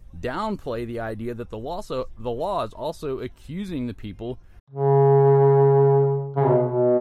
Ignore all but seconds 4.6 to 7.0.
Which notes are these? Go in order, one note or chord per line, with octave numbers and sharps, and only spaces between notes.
C#3
C#3
B2
B2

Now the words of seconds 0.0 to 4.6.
downplay the idea that the law, so, the law is also accusing the people